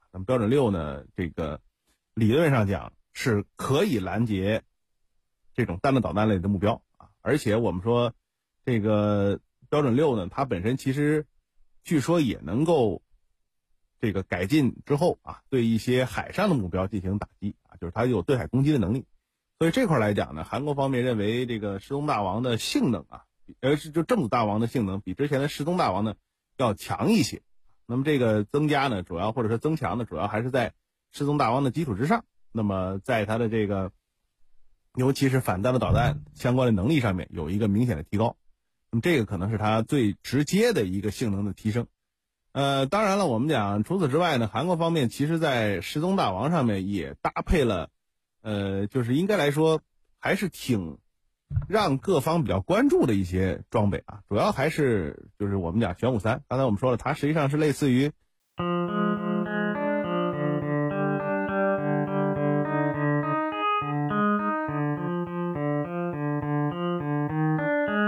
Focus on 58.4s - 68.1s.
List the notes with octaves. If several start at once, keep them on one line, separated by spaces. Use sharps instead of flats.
F3
G#3
F3
G#3
D4
F3
D3
D3
G3
D4
G3
D3
G3
D3
D#4
D3
D#4
G#4
D3
G#3
D#4
D3
F3
F3
D3
F3
D3
D3
F3
D3
D#3
D4
G#3